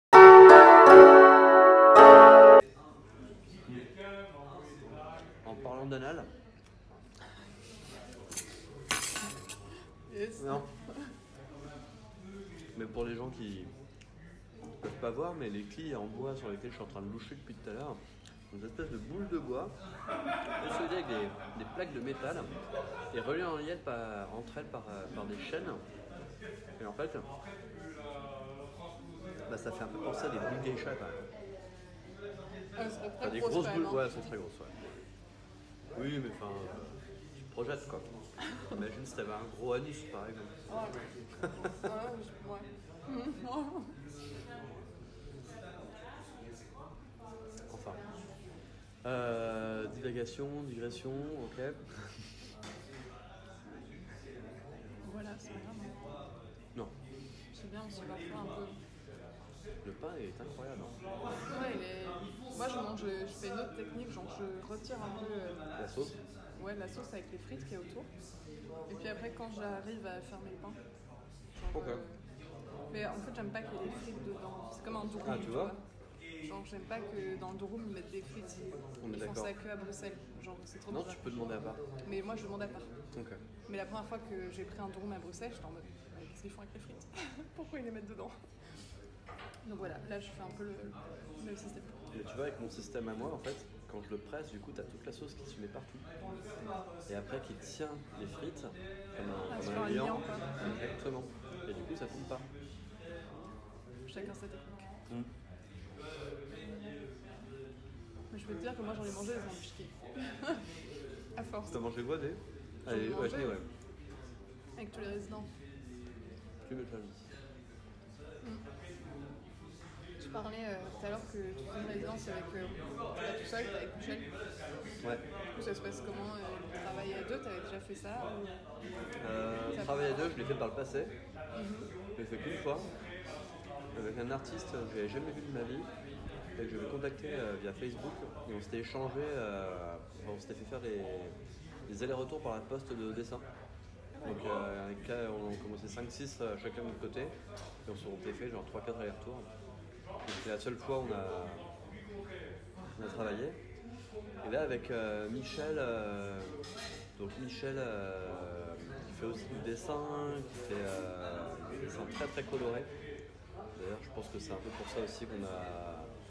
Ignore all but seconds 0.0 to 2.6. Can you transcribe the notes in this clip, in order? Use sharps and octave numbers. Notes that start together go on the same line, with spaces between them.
F#4 A4 A#5
E4 A4 D5
C#4 F#4
A3 C#4 G#4 D#5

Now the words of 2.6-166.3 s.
En parlant d'anal, Yes. non. Mais pour les gens qui ne peuvent pas voir, mais les quilles en bois sur lesquelles je suis en train de loucher depuis tout à l'heure, une espèce de boule de bois, soudée avec des, des plaques de métal et reliées en par- entre elles par, euh, par des chaînes. Et en fait, bah, ça fait un peu penser à des boules geisha quand même. Ah, c'est très Enfin, des grosse, grosses quand boules, même, hein. ouais, elles sont très grosses, ouais. Oui, mais enfin, tu te projettes quoi. Imagine si t'avais un gros anus par exemple. Ouais. Ouais. Enfin. Euh, divagation, digression, ok. Voilà, c'est pas grave. hein. Non, C'est bien aussi parfois un peu. Le pain est incroyable. hein. Ouais, il est... Moi je mange, je fais une autre technique, genre je retire un peu euh, La sauce ouais, la sauce avec les frites qui est autour. Et puis après quand j'arrive à fermer le pain. genre, Ok. euh, Mais en fait j'aime pas qu'il y ait des frites dedans. C'est comme un durum. Ah, tu vois Genre j'aime pas que dans le durum ils mettent des frites. On est Ils font ça que à Bruxelles. Genre c'est trop Non, bizarre. tu peux demander à part. Mais moi je demande à part. Ok. Mais la première fois que j'ai pris un durum à Bruxelles, j'étais en mode qu'est-ce qu'ils font avec les frites? Pourquoi ils les mettent dedans? Donc voilà, là je fais un peu le, le même système. Mais tu vois, avec mon système à moi, en fait, quand je le presse, du coup, t'as toute la sauce qui se met partout. Et après, qui tient les frites comme un, Ah, comme un un liant. liant. Exactement. Et du coup, ça tombe pas. chacun sa technique. Mm. Mais je peux te dire que moi j'en ai mangé des embûches à force. T'as mangé quoi, des Allez, ouais, ouais. Avec tous les résidents. Tu pas mis. Tu parlais euh, tout à l'heure que tu fais une résidence avec. Euh, tout seul, avec Michel. Du Ouais. coup, ça se passe comment euh, travail à deux T'avais déjà fait ça ou- Euh, travail à deux, je l'ai fait par le passé. Je l'ai fait qu'une fois. Avec un artiste que j'avais jamais vu de ma vie. Et que je l'avais contacté euh, via Facebook. Et on s'était échangé, on s'était fait faire des, des allers-retours par la poste de dessin. Donc euh, avec, on a commencé 5-6 euh, chacun de notre côté. Et on s'était fait genre 3-4 allers-retours. Et C'était la seule fois où on a, on a travaillé. Et là avec euh, Michel, euh, donc Michel qui fait aussi du dessin, qui fait des dessins très très colorés. D'ailleurs je pense que c'est un peu pour ça aussi qu'on a,